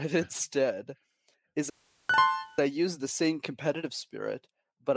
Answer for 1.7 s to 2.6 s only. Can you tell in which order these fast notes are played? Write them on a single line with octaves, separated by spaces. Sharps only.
F#6 A5 C6